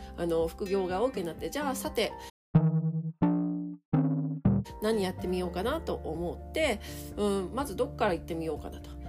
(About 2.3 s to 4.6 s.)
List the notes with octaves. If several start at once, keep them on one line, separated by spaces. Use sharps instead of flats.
D#3 E3
F3 D4
D#3 C4 C#4
D2 A#2 G3